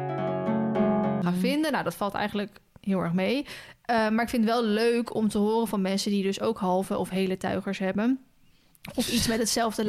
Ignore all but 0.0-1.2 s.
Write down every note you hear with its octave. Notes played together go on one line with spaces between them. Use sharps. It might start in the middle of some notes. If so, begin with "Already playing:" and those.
Already playing: C#3 F#4
E4
F#2
C#4
C#3 A3
F#2 G#3
C#3